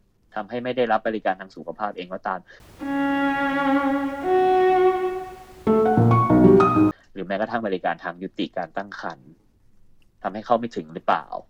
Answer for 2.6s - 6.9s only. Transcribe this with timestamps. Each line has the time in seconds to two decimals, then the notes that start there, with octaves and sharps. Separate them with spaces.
2.84 C#4
4.24 F#4
5.67 A3
5.85 F#5
5.97 A#2
6.11 C#6
6.29 B1
6.44 G3
6.60 D#6
6.76 G#2